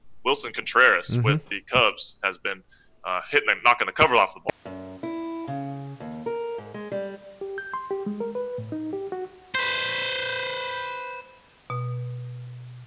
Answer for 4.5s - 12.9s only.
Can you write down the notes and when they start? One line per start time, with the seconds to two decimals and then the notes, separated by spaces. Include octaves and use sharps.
4.65 F#2
5.03 E4
5.47 C#3
6.00 D#2
6.26 A#4
6.58 G#2
6.74 G#3
6.92 G3
7.41 G4
7.58 G6
7.74 C6
7.91 G4
8.06 G#3
8.20 A#4
8.35 B4
8.58 A2
8.72 D#4
8.93 G4
9.12 F#4
9.55 B4 C5
11.70 B2